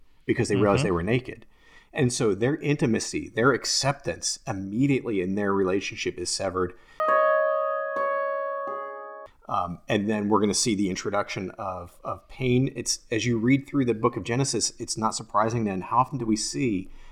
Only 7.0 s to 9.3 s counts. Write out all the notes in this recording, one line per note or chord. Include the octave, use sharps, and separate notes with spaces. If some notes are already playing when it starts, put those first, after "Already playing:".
Already playing: D#5
C#5
C#5
G#4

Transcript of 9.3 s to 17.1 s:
Um, and then we're going to see the introduction of, of pain. It's as you read through the book of Genesis, it's not surprising then how often do we see